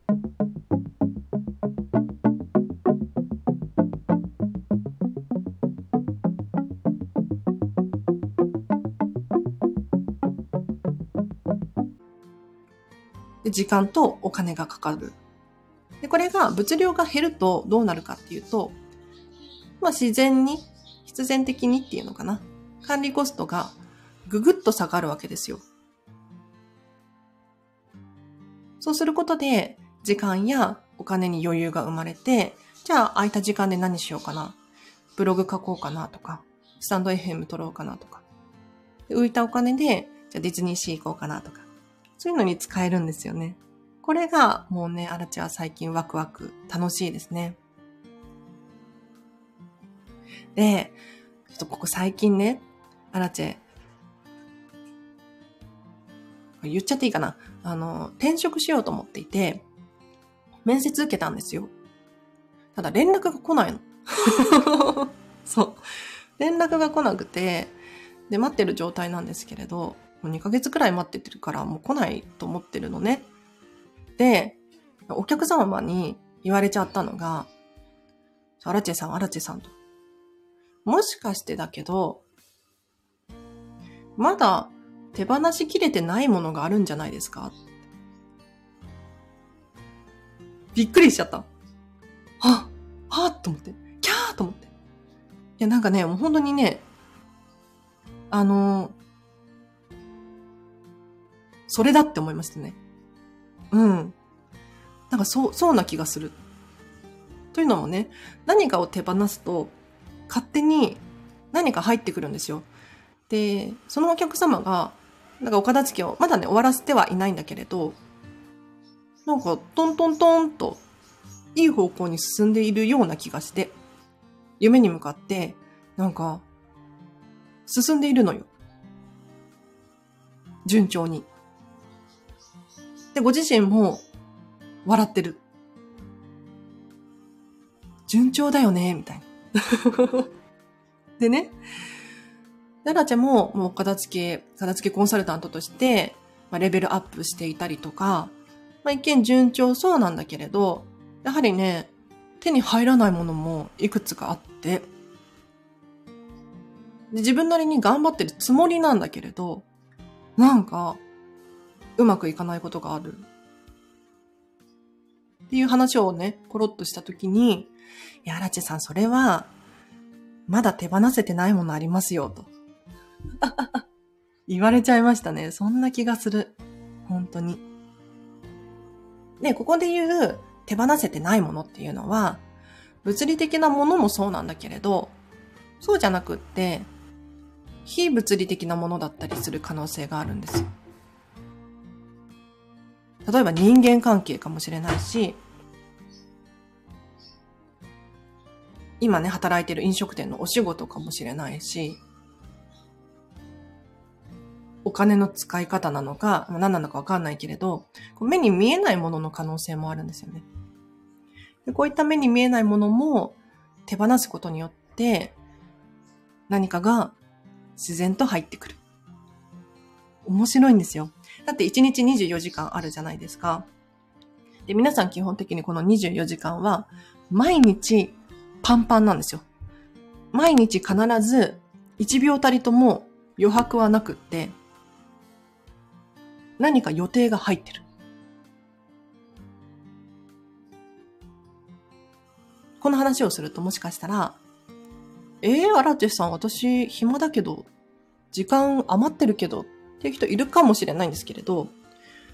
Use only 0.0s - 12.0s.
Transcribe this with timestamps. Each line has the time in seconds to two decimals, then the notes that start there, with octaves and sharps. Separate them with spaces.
0.09 D3 G#3
0.24 D2
0.40 D3 G#3
0.56 G#1
0.71 G#2 F3 G#3 C#4
0.86 G#1
1.01 G#2 F3 G#3 C#4
1.16 C#2
1.33 C#3 G#3
1.48 C#2
1.63 C#3 G#3
1.78 C#2
1.94 B2 A3 D4
2.09 C#2
2.24 B2 A3 D4
2.40 F2
2.55 D3 G#3 B3 F#4
2.70 F2
2.86 D3 G#3 B3 F#4
3.01 D2
3.16 C#3 F3 B3
3.31 D2
3.47 C#3 F3 B3
3.62 G#1
3.78 G#2 F3 A3 D4
3.93 G#1
4.09 G#2 F3 A3 D4
4.24 B1
4.40 A2 G#3
4.55 B1
4.71 A2 G#3
4.86 C#3
5.01 F#3 B3
5.17 C#3
5.31 F#3 B3
5.46 F#2
5.63 D3 F#3 B3
5.78 F#2
5.93 D3 F#3 B3
6.08 G#2
6.24 F3 G#3 C#4
6.39 G#2
6.54 F3 G#3 C#4
6.71 F#2
6.85 D3 F3 A3 D4
7.01 F#2
7.16 D3 F3 A3 D4
7.31 G#2
7.47 F#3 B3 F#4
7.62 G#2
7.77 F#3 B3 F#4
7.93 G#2
8.08 F3 B3 F4
8.23 G#2
8.39 F3 B3 F4
8.55 A2
8.70 G#3 D4
8.85 A2
9.00 G#3 D4
9.16 B2
9.31 G#3 B3 F4
9.46 B2
9.62 G#3 B3 F4
9.77 C#2
9.93 C#3 F#3 C#4
10.08 C#2
10.23 C#3 F#3 C#4
10.38 D2
10.53 D3 F#3
10.69 D2
10.85 D3 F#3
11.00 A1
11.15 G#2 F3 G#3
11.31 A1
11.46 G#2 F3 G#3
11.62 A1
11.77 A2 G#3 B3 D4